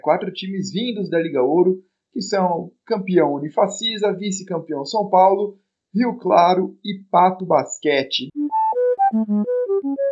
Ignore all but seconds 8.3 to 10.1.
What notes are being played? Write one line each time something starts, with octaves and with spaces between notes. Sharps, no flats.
D4
A5
B4
G5
A3
G#3
B4
G4
C#4
C#5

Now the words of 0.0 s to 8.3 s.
Quatro times vindos da Liga Ouro, que são campeão Unifacisa, vice-campeão São Paulo, Rio Claro e Pato Basquete.